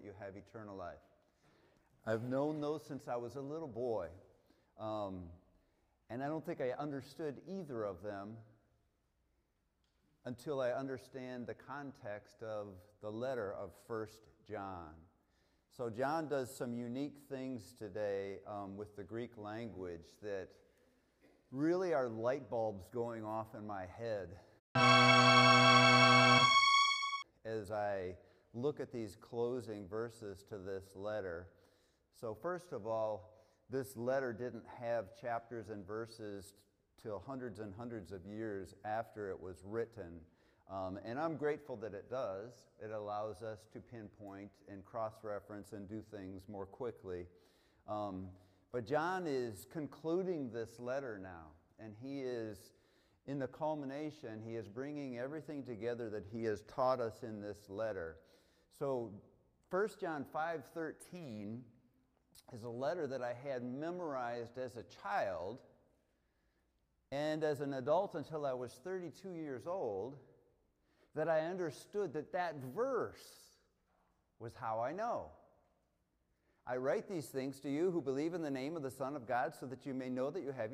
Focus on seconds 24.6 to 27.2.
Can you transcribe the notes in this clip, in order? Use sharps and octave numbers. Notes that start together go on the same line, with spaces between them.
B2 E5 G5 C#6